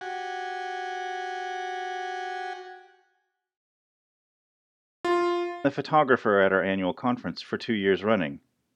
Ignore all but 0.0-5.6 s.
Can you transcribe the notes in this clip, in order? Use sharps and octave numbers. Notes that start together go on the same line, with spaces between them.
F#4 G4 F#5 G#5
F4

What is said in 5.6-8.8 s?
the photographer at our annual conference for two years running.